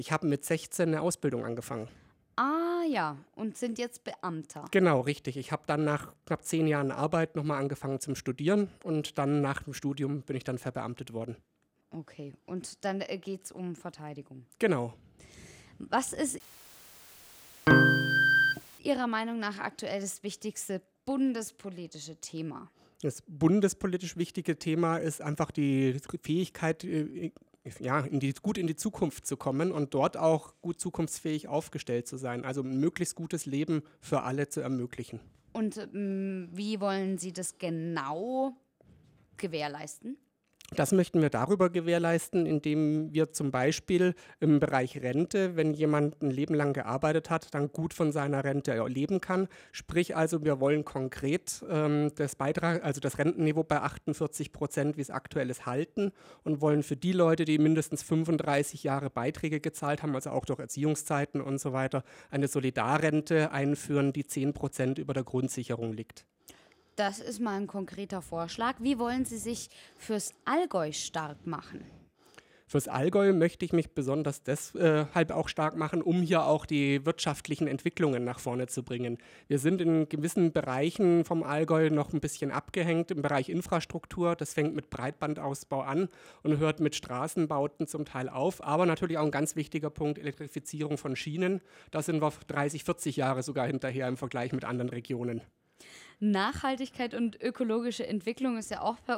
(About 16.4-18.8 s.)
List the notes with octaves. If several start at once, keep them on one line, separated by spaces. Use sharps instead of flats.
C3 D#3 G6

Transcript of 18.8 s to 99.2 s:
Ihrer Meinung nach aktuell das wichtigste bundespolitische Thema? Das bundespolitisch wichtige Thema ist einfach die Fähigkeit, äh, ja, in die, gut in die Zukunft zu kommen und dort auch gut zukunftsfähig aufgestellt zu sein. Also ein möglichst gutes Leben für alle zu ermöglichen. Und ähm, wie wollen Sie das genau gewährleisten? Das möchten wir darüber gewährleisten, indem wir zum Beispiel im Bereich Rente, wenn jemand ein Leben lang gearbeitet hat, dann gut von seiner Rente leben kann. Sprich also, wir wollen konkret ähm, das Beitrag, also das Rentenniveau bei 48 Prozent, wie es aktuell ist, halten und wollen für die Leute, die mindestens 35 Jahre Beiträge gezahlt haben, also auch durch Erziehungszeiten und so weiter, eine Solidarrente einführen, die 10 Prozent über der Grundsicherung liegt. Das ist mal ein konkreter Vorschlag. Wie wollen Sie sich fürs Allgäu stark machen? Fürs Allgäu möchte ich mich besonders deshalb auch stark machen, um hier auch die wirtschaftlichen Entwicklungen nach vorne zu bringen. Wir sind in gewissen Bereichen vom Allgäu noch ein bisschen abgehängt im Bereich Infrastruktur. Das fängt mit Breitbandausbau an und hört mit Straßenbauten zum Teil auf. Aber natürlich auch ein ganz wichtiger Punkt, Elektrifizierung von Schienen. Da sind wir 30, 40 Jahre sogar hinterher im Vergleich mit anderen Regionen. Nachhaltigkeit und ökologische Entwicklung ist ja auch bei